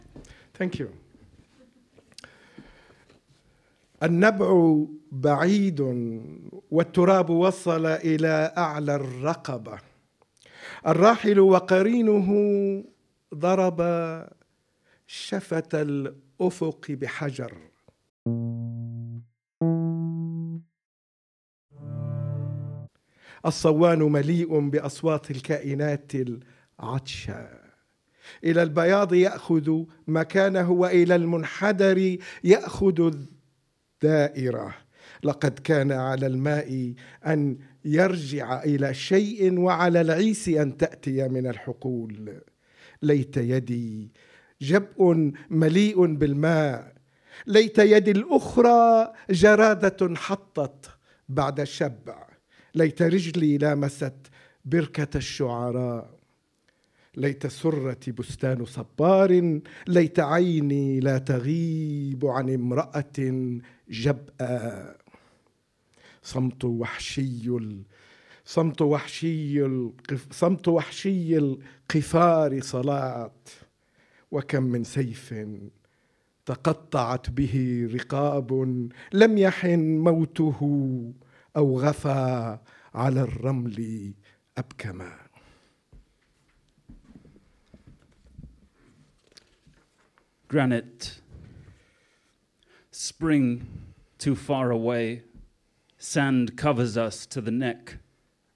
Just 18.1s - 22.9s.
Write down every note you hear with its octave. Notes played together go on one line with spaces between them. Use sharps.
A#2
E3
A2 D3